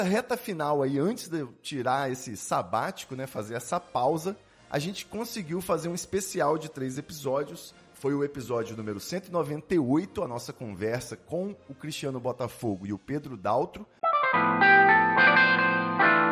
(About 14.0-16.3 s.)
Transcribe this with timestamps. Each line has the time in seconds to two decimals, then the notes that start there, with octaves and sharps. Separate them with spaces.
14.03 E5
14.13 D5
14.23 C5
14.33 A2 F3 B3 B4
14.61 G4
14.89 A4
15.16 A2 F3 B3 C5
15.27 D5
15.36 C5
15.59 C5
15.99 E3 A3 D4 F4 G4